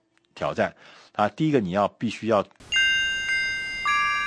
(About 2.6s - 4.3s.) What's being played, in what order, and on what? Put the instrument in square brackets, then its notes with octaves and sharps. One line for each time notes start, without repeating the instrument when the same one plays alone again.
[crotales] G6 C7 F7
G6 C7 F7
D6 G#6 D7